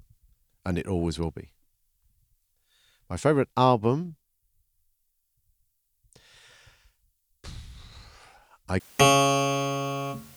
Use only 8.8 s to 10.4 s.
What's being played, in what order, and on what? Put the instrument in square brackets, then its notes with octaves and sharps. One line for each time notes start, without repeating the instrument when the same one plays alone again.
[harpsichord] C#3